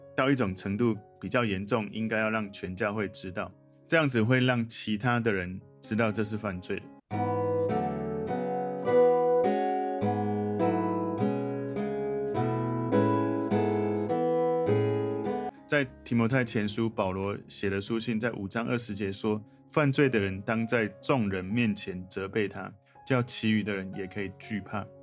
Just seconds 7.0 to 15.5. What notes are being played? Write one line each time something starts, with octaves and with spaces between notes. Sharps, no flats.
G#2 E3 B3
E2 D3 F#3 A3
C#3 F#3 B3
E3 B3 F#4 B4 D5
G#3 C#4 F#4 C#5
G#2 G#3 B3
G#2 F#3 A3 E4 B4
B2 G#3 C#4
D2 C#3 G#3
E2 B2 A3 E4
A2 G#3 C#4 E4 B4
G#2 G#3 B3 E4 A4
E3 B3 E4
A2 G#3 C#4 G#4
D2 D3 G#3 B3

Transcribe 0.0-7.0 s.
到一种程度比较严重，应该要让全教会知道，这样子会让其他的人知道这是犯罪的。